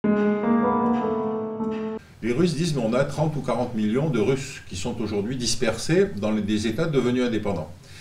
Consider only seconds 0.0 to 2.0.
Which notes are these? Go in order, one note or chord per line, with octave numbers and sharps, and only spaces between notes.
G#3
A#3
B3
A#3
A3
A3